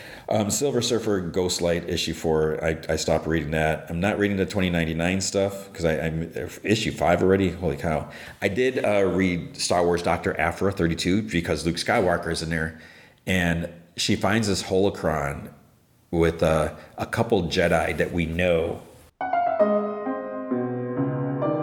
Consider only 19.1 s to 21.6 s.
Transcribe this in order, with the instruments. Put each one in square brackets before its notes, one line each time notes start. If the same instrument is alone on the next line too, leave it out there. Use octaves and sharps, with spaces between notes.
[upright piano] F#5
F5
E5
G#3 D#5
C4
B2
C#2
D#3 D5